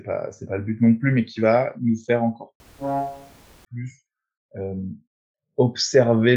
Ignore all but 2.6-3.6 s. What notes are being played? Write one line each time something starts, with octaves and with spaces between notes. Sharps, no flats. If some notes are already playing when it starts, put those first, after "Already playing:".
C#3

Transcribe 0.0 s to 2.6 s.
pas c'est pas le but non plus, mais qui va nous faire encore